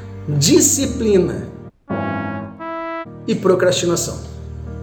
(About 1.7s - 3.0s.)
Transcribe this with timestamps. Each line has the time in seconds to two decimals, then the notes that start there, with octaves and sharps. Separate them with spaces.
1.90 G#1 F#2 E3 C#4
2.60 E4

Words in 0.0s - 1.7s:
disciplina